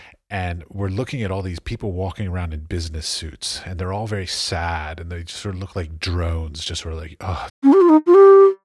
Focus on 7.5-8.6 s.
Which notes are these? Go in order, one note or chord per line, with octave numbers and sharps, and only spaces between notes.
C#4
G4
F4
D#4
F4
G4